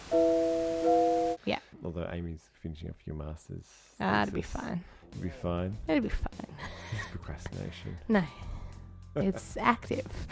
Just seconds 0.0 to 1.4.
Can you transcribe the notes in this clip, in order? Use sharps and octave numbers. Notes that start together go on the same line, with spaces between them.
E4 B4 E5
E4 B4 F5